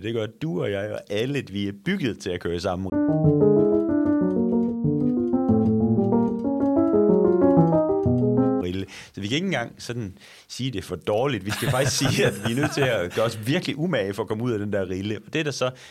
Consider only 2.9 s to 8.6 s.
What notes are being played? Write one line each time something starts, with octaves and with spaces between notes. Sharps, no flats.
D4
D#3
D3
G#3
E4
E4
D4
D4
F#3
A#3
A#3
A#3
D3
B3
F4
C4
A2
A2
A#2
G3
A#3
A#3
C#4
C#4
E4
G#3
F#3
F4
C#4
E3
D#4
G4
B2
G#3
C4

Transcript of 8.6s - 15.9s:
rille. Så vi kan ikke engang sådan sige, det for dårligt. Vi skal faktisk sige, at vi er nødt til at gøre os virkelig umage for at komme ud af den der rille. Og det er der så